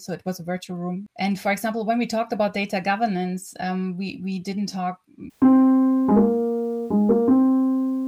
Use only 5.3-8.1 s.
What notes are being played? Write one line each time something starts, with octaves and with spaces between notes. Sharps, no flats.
C4
G#3
A#3
G#3
A#3
C4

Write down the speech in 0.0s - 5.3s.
So it was a virtual room. And for example, when we talked about data governance, um, we we didn't talk